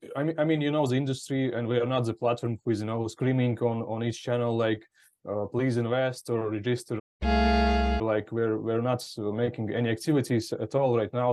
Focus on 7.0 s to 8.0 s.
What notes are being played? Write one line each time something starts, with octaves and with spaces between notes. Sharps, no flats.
C2 A3 G#4 F5